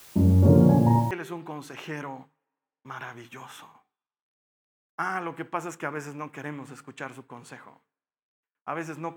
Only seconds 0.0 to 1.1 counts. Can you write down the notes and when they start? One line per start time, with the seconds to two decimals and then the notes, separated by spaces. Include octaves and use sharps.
0.16 F#2
0.42 D3 F3 A#3 C#4
0.69 A#2 G#5
0.86 A#5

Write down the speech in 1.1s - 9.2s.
Él es un consejero maravilloso? Ah, lo que pasa es que a veces no queremos escuchar su consejo. A veces no